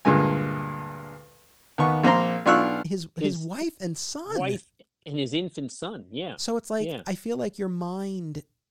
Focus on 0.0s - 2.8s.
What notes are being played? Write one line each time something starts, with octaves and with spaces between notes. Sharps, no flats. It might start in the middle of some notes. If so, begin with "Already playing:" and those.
D2 G2 A#2 G#3 G#5
D#2 B3 C#6
A#1 A#3 C4 A#5 C6
B1 D4 F4 C#6 E6 F#6